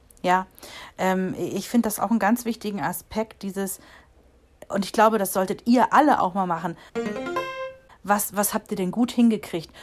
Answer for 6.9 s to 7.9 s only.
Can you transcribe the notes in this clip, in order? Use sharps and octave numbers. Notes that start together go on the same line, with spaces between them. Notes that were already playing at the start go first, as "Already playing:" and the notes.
A#3
G#3
C4
F4
C5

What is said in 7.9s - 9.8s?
Was, was habt ihr denn gut hingekriegt?